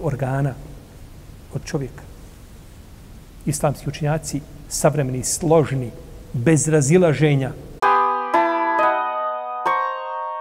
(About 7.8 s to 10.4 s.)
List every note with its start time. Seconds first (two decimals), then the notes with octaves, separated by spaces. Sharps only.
7.82 B3 G4 G#5 C6
8.34 E4 A5 B5
8.78 D#5 F#5
9.66 C5 A#5 C#6